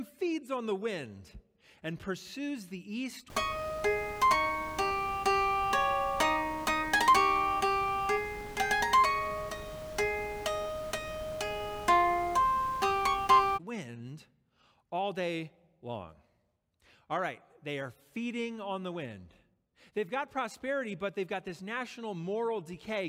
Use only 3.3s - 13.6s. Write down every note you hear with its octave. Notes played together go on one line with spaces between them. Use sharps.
D#5 C#6
G#4
C6
D#4 C#6
G4
G4
C#5
D#4 D#6
D#4 D#6
G#5
A#5
C6
G4 C#6
G4
G#4
G#4 G5
G#5
A#5
C6
D#5 C#6
D#5
G#4
D#5
D#5
G#4
F4
C5
G4 D#6
C#6
G4 C6